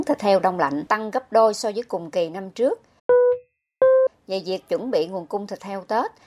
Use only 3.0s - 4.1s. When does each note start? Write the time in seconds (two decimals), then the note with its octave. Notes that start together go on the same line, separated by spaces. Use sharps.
3.09 B4
3.82 C5